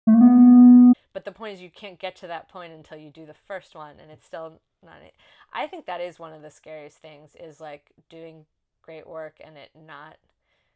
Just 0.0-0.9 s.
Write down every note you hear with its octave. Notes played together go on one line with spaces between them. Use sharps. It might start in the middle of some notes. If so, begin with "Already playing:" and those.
A3
A#3
B3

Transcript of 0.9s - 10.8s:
but the point is you can't get to that point until you do the first one, and it's still not. It. I think that is one of the scariest things is like doing great work and it not